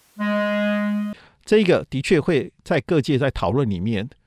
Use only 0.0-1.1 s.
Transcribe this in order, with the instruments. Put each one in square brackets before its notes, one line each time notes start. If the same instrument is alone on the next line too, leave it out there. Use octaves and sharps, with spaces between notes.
[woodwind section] G#3